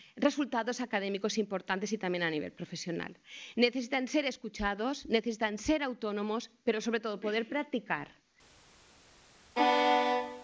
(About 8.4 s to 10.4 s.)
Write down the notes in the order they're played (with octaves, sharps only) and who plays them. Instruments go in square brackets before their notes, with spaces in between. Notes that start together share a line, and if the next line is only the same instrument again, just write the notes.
[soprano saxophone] B3 [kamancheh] D4 F#5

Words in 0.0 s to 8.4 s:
resultados académicos importantes y también a nivel profesional. Necesitan ser escuchados, necesitan ser autónomos, pero sobre todo poder practicar.